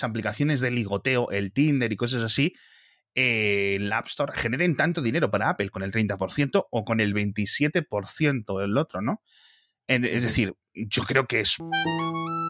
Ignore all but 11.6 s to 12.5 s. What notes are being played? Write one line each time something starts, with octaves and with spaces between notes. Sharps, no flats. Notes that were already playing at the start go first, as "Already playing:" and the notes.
Already playing: E3
G5
E3 A#5
C#6
C#6
E6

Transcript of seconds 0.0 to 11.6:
aplicaciones de ligoteo, el Tinder y cosas así, eh, el App Store generen tanto dinero para Apple con el 30% o con el 27% del otro, ¿no? es decir, yo creo que es